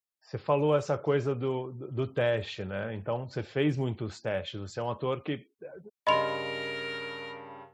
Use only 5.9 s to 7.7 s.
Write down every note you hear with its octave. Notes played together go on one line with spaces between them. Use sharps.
G2 C#3 G3 A#4 D#5 B5 C6 F7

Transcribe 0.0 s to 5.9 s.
Você falou essa coisa do, do, do teste, né? Então, você fez muitos testes. Você é um ator que,